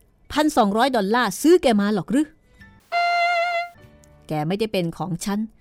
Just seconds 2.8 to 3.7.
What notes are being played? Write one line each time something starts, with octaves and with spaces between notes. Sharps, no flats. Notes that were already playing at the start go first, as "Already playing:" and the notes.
F5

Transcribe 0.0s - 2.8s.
พันสองร้อยดอลลาร์ซื้อแกมาหรอกหรือ